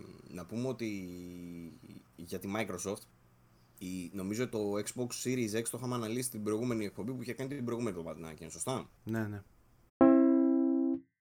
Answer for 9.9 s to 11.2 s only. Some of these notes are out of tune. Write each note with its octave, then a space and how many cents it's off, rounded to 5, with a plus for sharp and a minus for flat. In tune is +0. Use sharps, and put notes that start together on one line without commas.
C4 +35 E4 +0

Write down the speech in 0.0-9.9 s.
να πούμε ότι για τη Microsoft η, νομίζω το Xbox Series X το είχαμε αναλύσει την προηγούμενη εκπομπή που είχε κάνει την προηγούμενη εβδομάδα την ανακοίνωση, σωστά. Ναι, ναι.